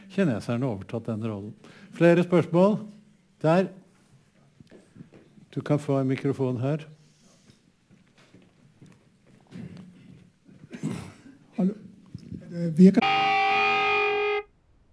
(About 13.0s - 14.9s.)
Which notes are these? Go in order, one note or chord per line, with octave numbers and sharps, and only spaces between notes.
G#4 G5